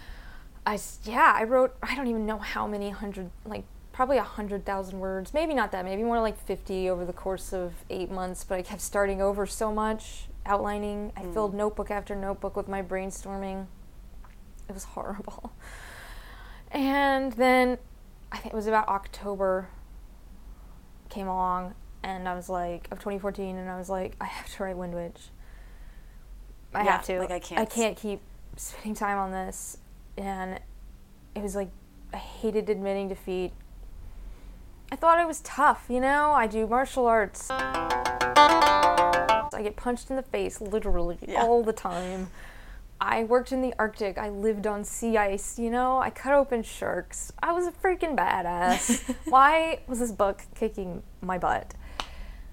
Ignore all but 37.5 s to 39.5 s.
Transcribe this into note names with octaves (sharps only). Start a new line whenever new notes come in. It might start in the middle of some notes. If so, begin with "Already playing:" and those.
Already playing: C4
C3
E3
B2
B2
B2
B2 D4
B2 E4
G3 D4
F3
F3
C3
A3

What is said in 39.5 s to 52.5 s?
I get punched in the face literally Yeah. all the time. I worked in the Arctic. I lived on sea ice, you know? I cut open sharks. I was a freaking badass. Why was this book kicking my butt?